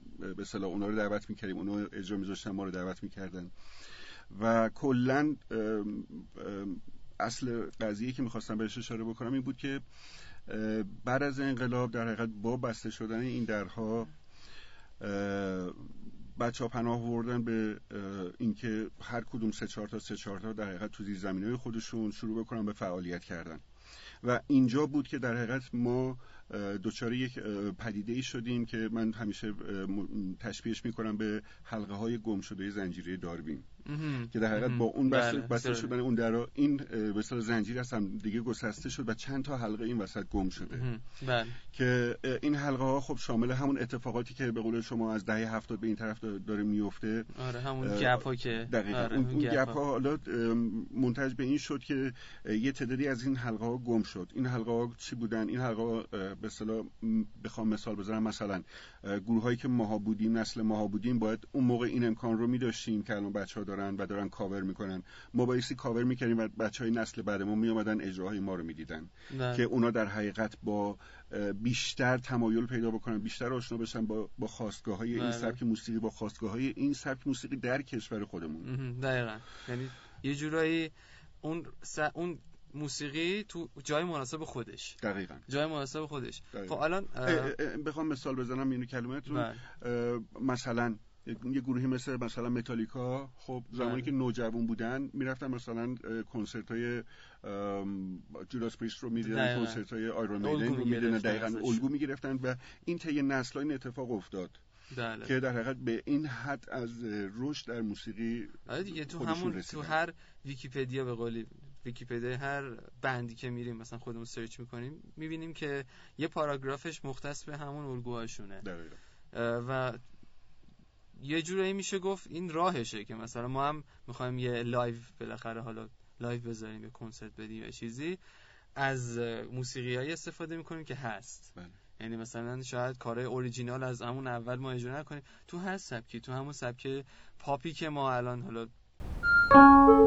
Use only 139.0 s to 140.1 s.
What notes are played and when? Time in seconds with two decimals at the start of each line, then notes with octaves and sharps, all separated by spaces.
139.23 F6
139.51 C#4 C#5
139.87 A4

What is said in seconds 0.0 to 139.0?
به صلاح اونا رو دعوت می‌کردیم اونا اجرا میذاشتن ما رو دعوت می‌کردن. و کلا اصل قضیه که می‌خواستم بهش اشاره بکنم این بود که بعد از انقلاب در حقیقت با بسته شدن این درها بچه ها پناه وردن به اینکه هر کدوم سه چهار تا سه چهار تا در حقیقت تو زیر زمین های خودشون شروع بکنن به فعالیت کردن. و اینجا بود که در حقیقت ما دچار یک پدیده ای شدیم که من همیشه تشبیهش می‌کنم به حلقه های گم شده زنجیره داروین. که در حقیقت با اون بله. بسته شدن اون در این به زنجیر هستم دیگه گسسته شد و چند تا حلقه این وسط گم شده. بله. که این حلقه ها خب شامل همون اتفاقاتی که به قول شما از دهه هفتاد به این طرف داره میفته آره همون گپ ها که. دقیقا. آره اون, گپ ها حالا منتج به این شد که یه تعدادی از این حلقه ها گم شد. این حلقه ها چی بودن؟ این حلقه ها به اصطلاح بخوام مثال بزنم. مثلا گروه هایی که ماها بودیم نسل ماها بودیم باید اون موقع این امکان رو می داشتیم که الان بچه ها دارن و دارن کاور می‌کنن. ما بایستی کاور می‌کردیم و بچه های نسل بعد ما می اومدن اجراهای ما رو می‌دیدن. که اونا در حقیقت با بیشتر تمایل پیدا بکنن بیشتر آشنا بشن با با خواستگاه های این بله. سبک موسیقی با خواستگاه های این سبک موسیقی در کشور خودمون. دقیقا. یعنی یه جورایی اون اون موسیقی تو جای مناسب خودش. دقیقا. جای مناسب خودش. خب الان بخوام مثال بزنم اینو کلمتون بله. مثلا یه گروهی مثل مثلا متالیکا خب زمانی بله. که نوجوان بودن می‌رفتن مثلا کنسرت های جوداس پریست رو می‌دیدن کنسرت های آیرون میدن رو می‌دیدن دقیقا الگو می‌گرفتن و این طی نسل این اتفاق افتاد. دله. که در حقیقت به این حد از رشد در موسیقی آره دیگه تو همون تو هر ویکیپدیا به قولی ویکیپدیا هر بندی که میریم مثلا خودمون سرچ می‌کنیم می‌بینیم که یه پاراگرافش مختص به همون الگوهاشونه و یه جورایی میشه گفت این راهشه که مثلا ما هم می‌خوایم یه لایو بالاخره حالا لایو بذاریم یه کنسرت بدیم یا چیزی از موسیقی های استفاده می‌کنیم که هست بله. یعنی مثلا شاید کارهای اوریجینال از همون اول ما اجرا نکنیم. تو هر سبکی تو همون سبک پاپی که ما الان حالا